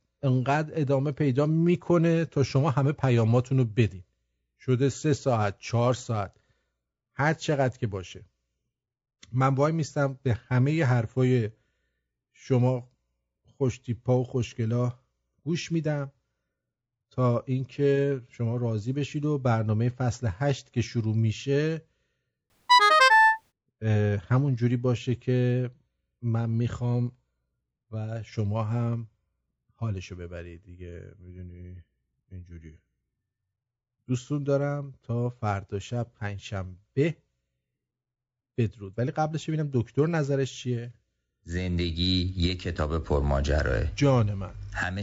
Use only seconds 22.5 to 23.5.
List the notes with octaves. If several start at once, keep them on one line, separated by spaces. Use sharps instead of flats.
B5
G#4
D#5
C5
A5